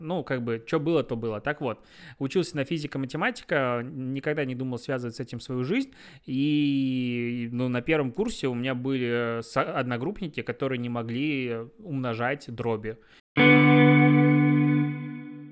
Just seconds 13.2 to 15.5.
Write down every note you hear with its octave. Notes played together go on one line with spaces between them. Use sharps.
D3 B3